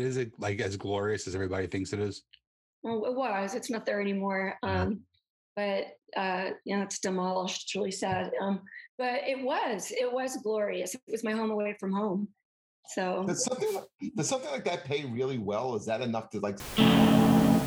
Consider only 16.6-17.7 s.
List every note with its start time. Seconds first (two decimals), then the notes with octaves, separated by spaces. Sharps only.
16.78 F2 C#3 A3